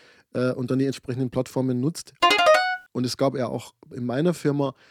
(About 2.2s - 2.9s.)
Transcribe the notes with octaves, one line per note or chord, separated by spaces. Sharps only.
F4
G#4
F4
D#5
F#5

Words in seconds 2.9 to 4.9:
Und es gab ja auch in meiner Firma